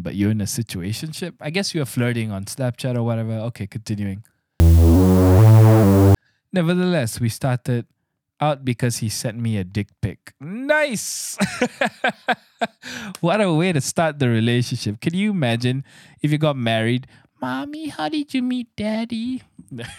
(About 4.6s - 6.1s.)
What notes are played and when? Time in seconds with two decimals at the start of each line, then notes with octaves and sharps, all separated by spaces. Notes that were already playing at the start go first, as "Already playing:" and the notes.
Already playing: E2
4.96 F#2
5.38 A2
5.83 G2